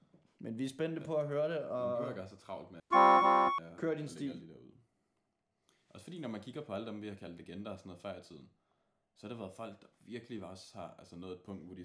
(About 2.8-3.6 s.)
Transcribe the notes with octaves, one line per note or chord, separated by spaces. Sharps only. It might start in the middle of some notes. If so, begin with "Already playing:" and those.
G3 C4 F4 C#6
G3 C4 F4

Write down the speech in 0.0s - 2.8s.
Men vi er spændte på at høre det, man og ikke have så travlt med